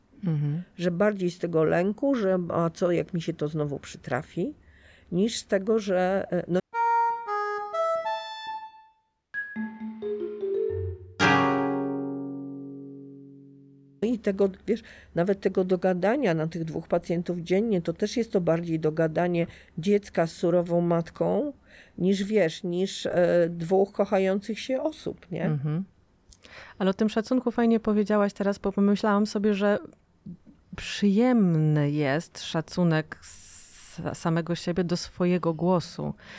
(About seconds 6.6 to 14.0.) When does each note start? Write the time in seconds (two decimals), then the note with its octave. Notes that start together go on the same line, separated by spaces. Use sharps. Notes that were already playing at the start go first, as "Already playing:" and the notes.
6.74 A#4
7.27 G#4
7.73 E5
8.05 A5
9.34 G#6
9.56 A3
9.80 A3
10.02 G#4
10.20 F4
10.41 G4
10.54 A4
10.70 F#2
11.20 C#3 F#3 G4 G#4 A#4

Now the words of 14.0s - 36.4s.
i tego, wiesz, nawet tego dogadania na tych dwóch pacjentów dziennie, to też jest to bardziej dogadanie dziecka z surową matką, niż wiesz, niż e, dwóch kochających się osób, nie? Mhm. Ale o tym szacunku fajnie powiedziałaś teraz, bo pomyślałam sobie, że przyjemny jest szacunek s- samego siebie do swojego głosu,